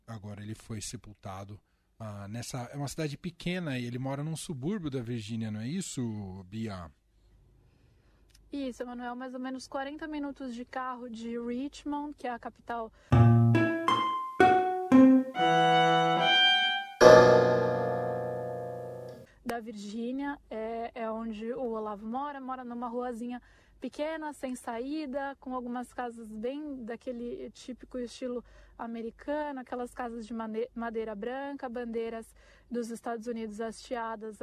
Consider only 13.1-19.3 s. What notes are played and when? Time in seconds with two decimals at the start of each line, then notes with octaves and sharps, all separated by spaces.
13.12 A#2
13.55 E4
13.88 C6
14.40 F#4
14.92 C4
15.36 E3 F#5
16.19 F#5 G5
17.01 F#2 B2 F3 A#3 D4 D#5